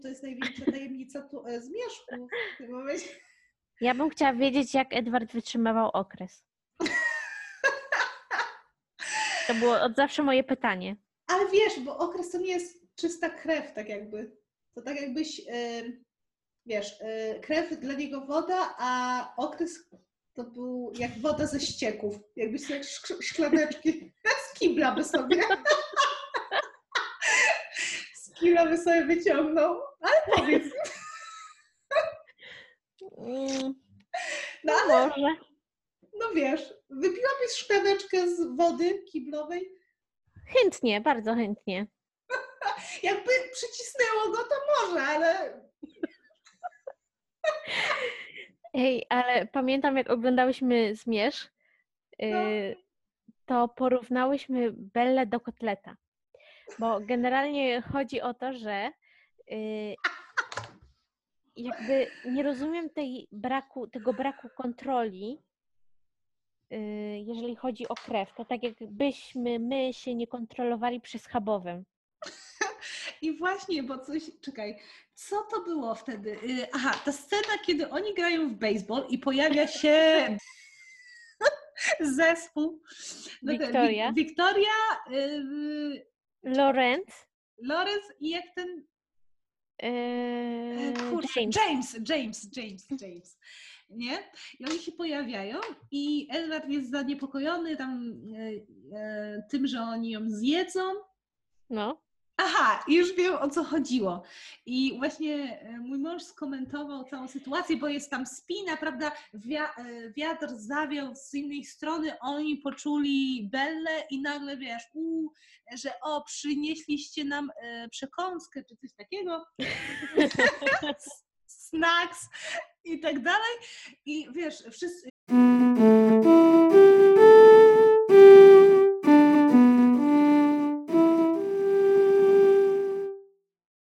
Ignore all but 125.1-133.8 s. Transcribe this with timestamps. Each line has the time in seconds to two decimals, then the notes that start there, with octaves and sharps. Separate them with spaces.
125.31 B3
125.78 A3
126.25 E4
126.72 G4
127.18 A4
128.11 G4
129.05 D4
129.50 B3
129.98 D4
130.90 E4
131.38 G4